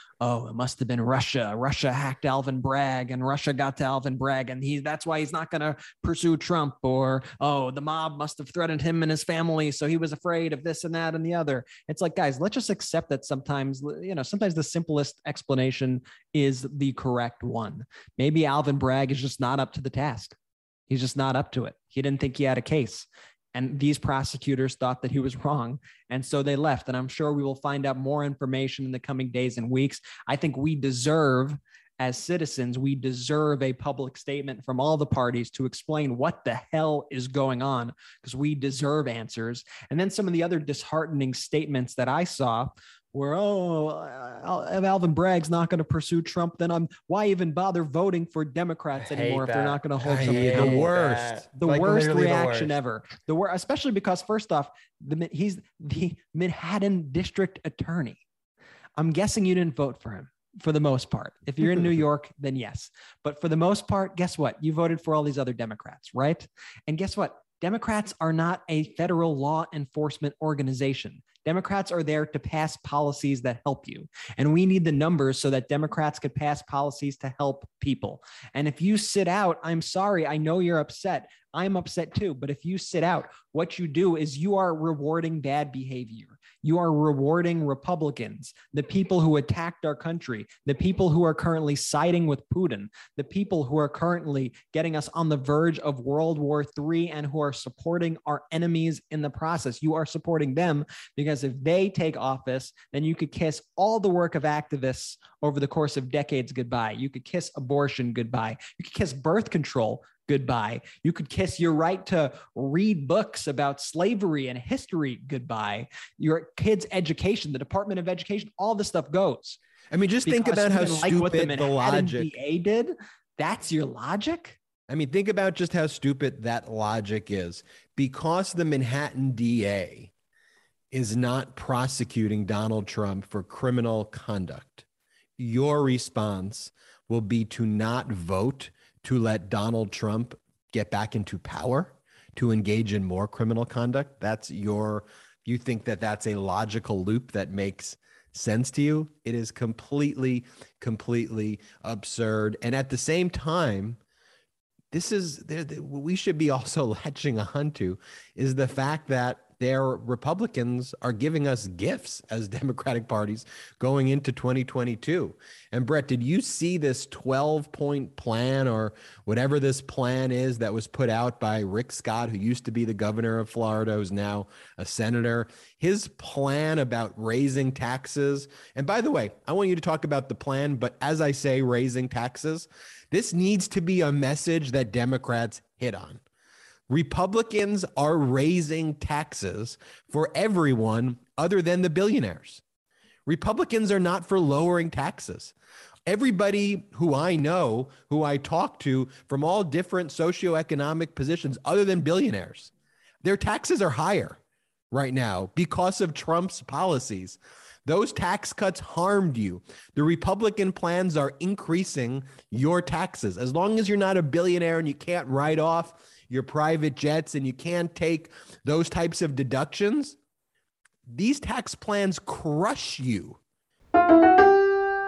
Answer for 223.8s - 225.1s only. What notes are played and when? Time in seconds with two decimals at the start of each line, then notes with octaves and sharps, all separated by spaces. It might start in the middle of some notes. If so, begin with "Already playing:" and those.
223.94 F4
224.09 E4
224.22 F#4
224.38 G4